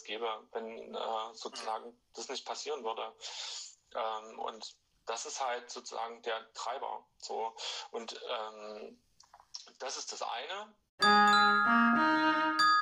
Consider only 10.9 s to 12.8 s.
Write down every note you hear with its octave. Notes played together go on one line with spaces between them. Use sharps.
G#3 D#6 G#6
D#6
F6
A#3
D#4
D#6 G#6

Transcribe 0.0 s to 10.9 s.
gäbe, wenn äh, sozusagen das nicht passieren würde. Ähm, und das ist halt sozusagen der Treiber. So und ähm, das ist das eine